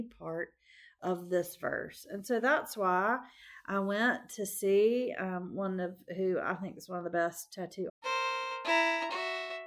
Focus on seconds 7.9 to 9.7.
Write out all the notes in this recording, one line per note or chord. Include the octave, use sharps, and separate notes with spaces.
A#4 C5
E4 A#5
F#4 E5